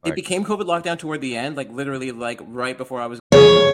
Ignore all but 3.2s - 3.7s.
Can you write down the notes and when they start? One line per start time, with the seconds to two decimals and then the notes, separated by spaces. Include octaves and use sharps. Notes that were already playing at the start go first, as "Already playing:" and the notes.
3.32 C#3 C#5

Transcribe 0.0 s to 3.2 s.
it Like- became covid lockdown toward the end like literally like right before i was